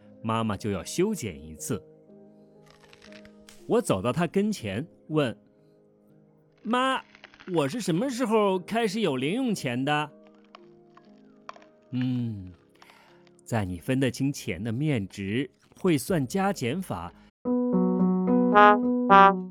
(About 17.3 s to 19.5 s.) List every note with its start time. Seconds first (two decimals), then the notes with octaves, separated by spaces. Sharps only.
17.45 B3
17.73 F#3
17.99 F#3
18.27 B3
18.54 G#3 B3
18.83 B3
19.09 F#3 G3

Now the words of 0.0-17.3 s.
妈妈就要修剪一次。我走到她跟前，问：“妈，我是什么时候开始有零用钱的？”“嗯，在你分得清钱的面值，会算加减法，